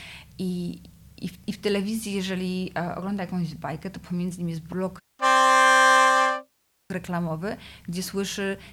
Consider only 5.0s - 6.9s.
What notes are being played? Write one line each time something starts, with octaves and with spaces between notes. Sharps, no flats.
C4 C5 D5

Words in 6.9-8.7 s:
reklamowy, gdzie słyszy,